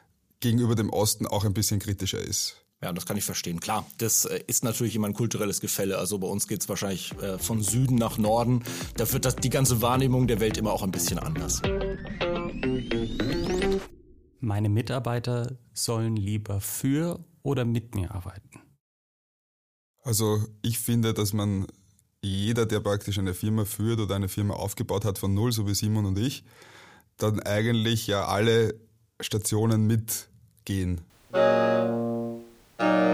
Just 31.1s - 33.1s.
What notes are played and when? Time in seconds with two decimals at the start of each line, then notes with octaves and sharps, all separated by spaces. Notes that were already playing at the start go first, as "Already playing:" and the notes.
31.32 A#2 F#3 C#4 G#4 D#5
32.80 A#2 F#3 A#3 D#4